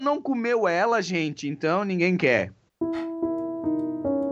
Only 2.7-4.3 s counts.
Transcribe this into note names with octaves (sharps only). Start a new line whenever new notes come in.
E4
E4
D#4
C#4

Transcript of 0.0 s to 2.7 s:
não comeu ela, gente, então ninguém quer.